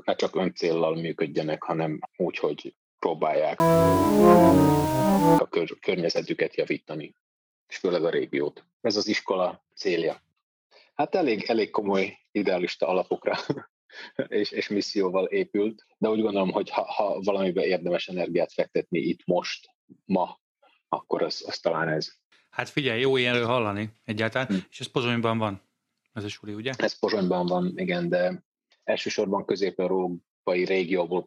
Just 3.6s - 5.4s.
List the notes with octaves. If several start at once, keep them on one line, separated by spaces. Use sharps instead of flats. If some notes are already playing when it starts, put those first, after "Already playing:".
Already playing: E3 E4
F#2
D3
G#3
F3 F4
F#2 E4
D3 D#4
F2
C3
G3
C#4
E3 D4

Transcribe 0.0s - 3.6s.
ne csak öncéllal működjenek, hanem úgy, hogy próbálják